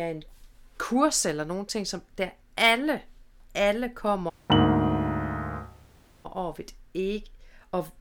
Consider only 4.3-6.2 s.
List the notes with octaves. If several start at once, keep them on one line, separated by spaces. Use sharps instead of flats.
D2 G#2 A#3 F#7